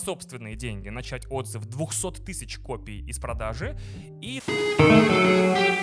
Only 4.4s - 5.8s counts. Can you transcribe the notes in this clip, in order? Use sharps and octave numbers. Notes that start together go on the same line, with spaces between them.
G#4
D#3 A4
A3
G#4
F#3 A4
G#4
G4